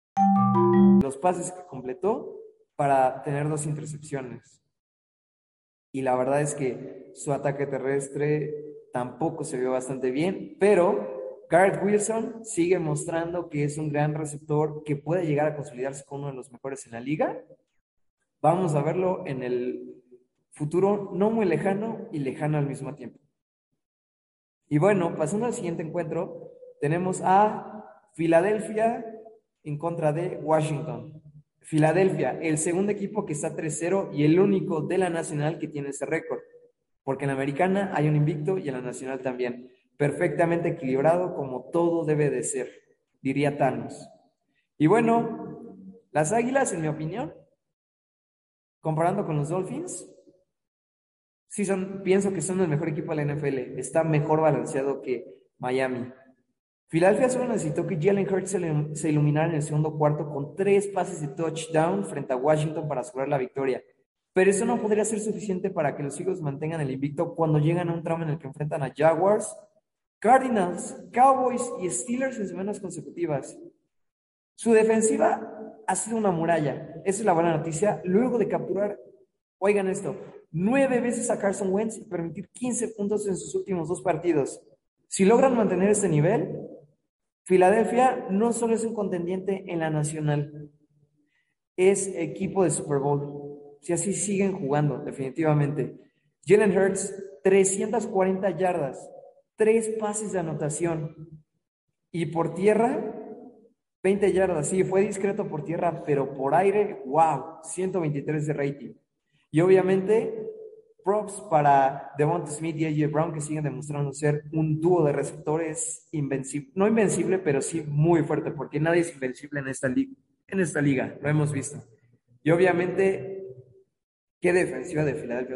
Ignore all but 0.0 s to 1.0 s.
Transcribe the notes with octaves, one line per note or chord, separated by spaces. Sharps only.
G3 G5
B2 D6
F4 B5
G3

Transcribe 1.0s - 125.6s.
los pases que completó para tener dos intercepciones. Y la verdad es que su ataque terrestre tampoco se vio bastante bien, pero Garrett Wilson sigue mostrando que es un gran receptor que puede llegar a consolidarse como uno de los mejores en la liga. Vamos a verlo en el futuro no muy lejano y lejano al mismo tiempo. Y bueno, pasando al siguiente encuentro, tenemos a Filadelfia en contra de Washington. Filadelfia, el segundo equipo que está 3-0 y el único de la nacional que tiene ese récord. Porque en la americana hay un invicto y en la nacional también. Perfectamente equilibrado como todo debe de ser, diría Thanos. Y bueno, las Águilas, en mi opinión, comparando con los Dolphins, sí son, pienso que son el mejor equipo de la NFL. Está mejor balanceado que Miami. Filadelfia solo necesitó que Jalen Hurts se iluminara en el segundo cuarto con tres pases de touchdown frente a Washington para asegurar la victoria. Pero eso no podría ser suficiente para que los Eagles mantengan el invicto cuando llegan a un tramo en el que enfrentan a Jaguars, Cardinals, Cowboys y Steelers en semanas consecutivas. Su defensiva ha sido una muralla. Esa es la buena noticia. Luego de capturar, oigan esto, nueve veces a Carson Wentz y permitir 15 puntos en sus últimos dos partidos. Si logran mantener este nivel, Filadelfia no solo es un contendiente en la nacional, es equipo de Super Bowl. Si así siguen jugando, definitivamente. Jalen Hurts, 340 yardas, tres pases de anotación. Y por tierra, 20 yardas. Sí, fue discreto por tierra, pero por aire, wow, 123 de rating. Y obviamente, props para Devonta Smith y AJ Brown, que siguen demostrando ser un dúo de receptores invencible. No invencible, pero sí muy fuerte, porque nadie es invencible en esta liga. Lo hemos visto. Y obviamente, qué defensiva de Filadelfia.